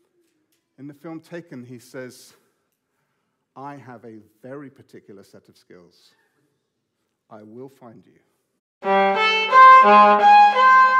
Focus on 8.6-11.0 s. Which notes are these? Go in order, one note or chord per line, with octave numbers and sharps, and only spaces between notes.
G3
A4
C5
G#3
G#5
C5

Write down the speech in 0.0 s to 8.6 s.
In the film Taken, he says, I have a very particular set of skills. I will find you